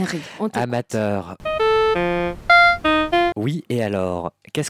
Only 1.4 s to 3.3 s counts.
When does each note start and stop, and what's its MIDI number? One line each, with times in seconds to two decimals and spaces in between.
1.45 1.57 75
1.60 1.94 69
1.95 2.29 53
2.50 2.72 77
2.85 3.04 63
3.12 3.29 65